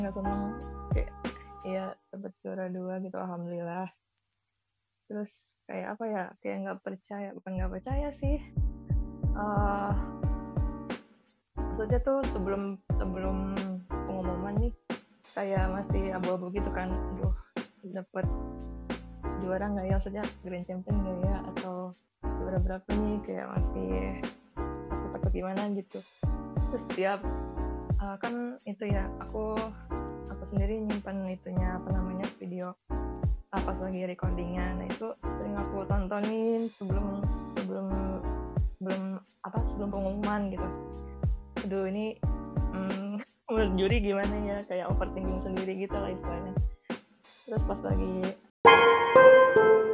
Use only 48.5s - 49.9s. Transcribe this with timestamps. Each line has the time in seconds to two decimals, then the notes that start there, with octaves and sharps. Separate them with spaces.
48.65 A#4 G#5 C6 C#6
49.16 C5
49.56 A4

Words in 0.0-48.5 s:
nggak seneng? Kayak, iya dapet juara dua gitu, alhamdulillah. Terus kayak apa ya? Kayak nggak percaya, bukan nggak percaya sih. Ah, maksudnya tuh sebelum sebelum pengumuman nih, kayak masih abu-abu gitu kan. Aduh, dapet juara nggak ya? Maksudnya grand champion nggak ya? Atau juara berapa nih kayak masih takut takut gimana gitu terus setiap uh, kan itu ya aku aku sendiri nyimpan itunya apa namanya video uh, lagi recordingnya nah itu sering aku tontonin sebelum sebelum sebelum apa sebelum pengumuman gitu aduh ini hmm, menurut juri gimana ya? Kayak overthinking sendiri gitu lah istilahnya. Terus pas lagi